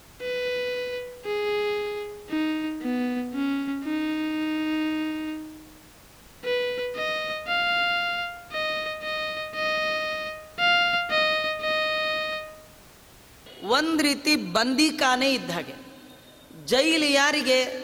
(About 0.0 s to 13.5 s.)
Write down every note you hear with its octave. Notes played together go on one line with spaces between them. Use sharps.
B4
G#4
D#4
B3
C#4
D#4
B4
D#5
F5
D#5
D#5
D#5
F5
D#5
D#5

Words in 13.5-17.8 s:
ಒಂದು ರೀತಿ ಬಂದಿಕಾನೇ ಇದ್ದ ಹಾಗೆ. ಜೈಲು ಯಾರಿಗೆ?